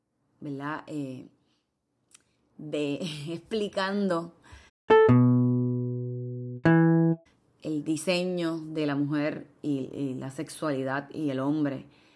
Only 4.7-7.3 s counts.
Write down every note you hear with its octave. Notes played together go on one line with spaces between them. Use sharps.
A4
B2
E3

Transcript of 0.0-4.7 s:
¿verdad? de explicando